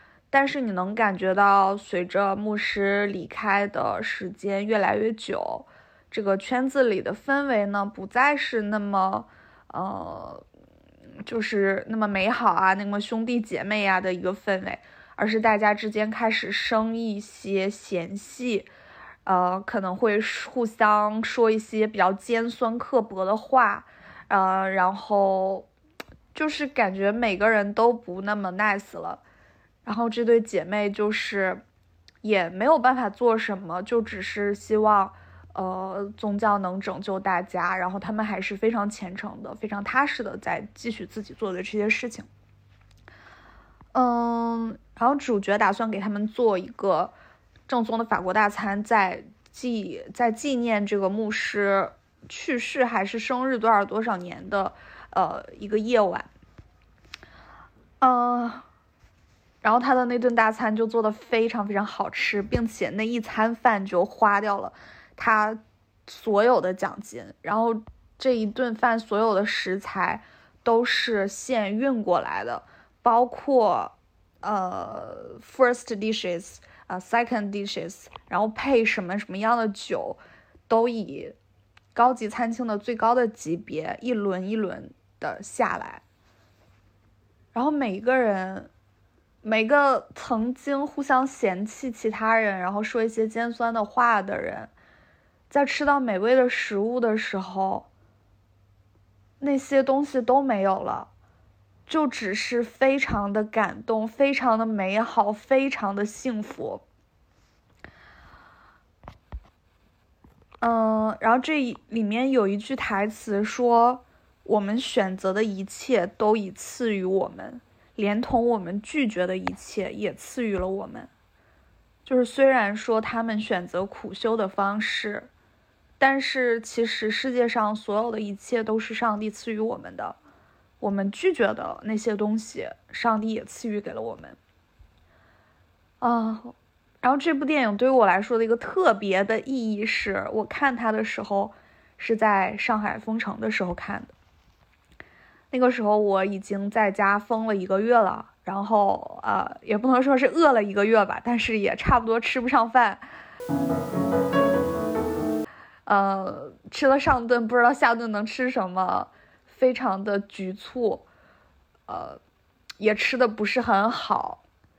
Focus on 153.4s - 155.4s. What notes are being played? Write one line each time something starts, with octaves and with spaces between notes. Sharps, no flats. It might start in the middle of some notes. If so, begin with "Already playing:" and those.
Already playing: B4
C#3 E3 B3
F#2
C#3 F#3 A3
F#2 B4
C#3 F#3 A3 C#5
E2 B4
D#3 A3
E2 A4
D#3 A3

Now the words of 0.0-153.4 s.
但是你能感觉到，随着牧师离开的时间越来越久，这个圈子里的氛围呢，不再是那么，呃。就是那么美好啊，那么兄弟姐妹呀的一个氛围，而是大家之间开始生一些嫌隙，呃，可能会互相说一些比较尖酸刻薄的话，呃，然后 就是感觉每个人都不那么 nice 了，然后这对姐妹就是也没有办法做什么，就只是希望。呃，宗教能拯救大家，然后他们还是非常虔诚的、非常踏实的在继续自己做的这些事情。嗯，然后主角打算给他们做一个正宗的法国大餐，在纪在纪念这个牧师去世还是生日多少多少年的呃一个夜晚。嗯，然后他的那顿大餐就做的非常非常好吃，并且那一餐饭就花掉了。他所有的奖金，然后这一顿饭所有的食材都是现运过来的，包括 呃 first dishes 啊 second dishes，然后配什么什么样的酒，都以高级餐厅的最高的级别一轮一轮的下来，然后每个人每个曾经互相嫌弃其他人，然后说一些尖酸的话的人。在吃到美味的食物的时候，那些东西都没有了，就只是非常的感动，非常的美好，非常的幸福。嗯，然后这里面有一句台词说：“我们选择的一切都已赐予我们，连同我们拒绝的一切也赐予了我们。”就是虽然说他们选择苦修的方式。但是其实世界上所有的一切都是上帝赐予我们的，我们拒绝的那些东西，上帝也赐予给了我们。啊，然后这部电影对于我来说的一个特别的意义是，我看它的时候是在上海封城的时候看的，那个时候我已经在家封了一个月了，然后呃，也不能说是饿了一个月吧，但是也差不多吃不上饭。